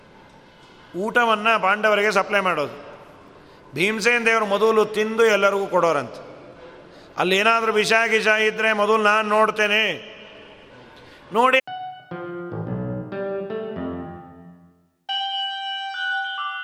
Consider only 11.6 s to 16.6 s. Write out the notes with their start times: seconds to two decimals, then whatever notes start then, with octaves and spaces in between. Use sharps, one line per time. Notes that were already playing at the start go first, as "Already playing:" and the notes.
11.67 F#5
12.11 F3
12.52 A1
12.67 B1
13.12 G3
13.50 A3
13.76 F2
15.09 G5 F#7
15.94 F#6
16.25 G7
16.38 D6 E6